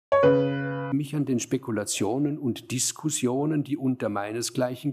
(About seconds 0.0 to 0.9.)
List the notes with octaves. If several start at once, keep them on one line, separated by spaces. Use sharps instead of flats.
C#5
C#3 B4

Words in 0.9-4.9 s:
mich an den Spekulationen und Diskussionen, die unter meinesgleichen